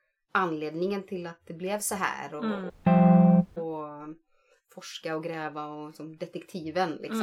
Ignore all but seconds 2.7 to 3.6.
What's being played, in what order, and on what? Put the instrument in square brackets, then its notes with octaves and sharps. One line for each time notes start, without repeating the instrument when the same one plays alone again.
[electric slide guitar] F3 G3 C5 E5 G5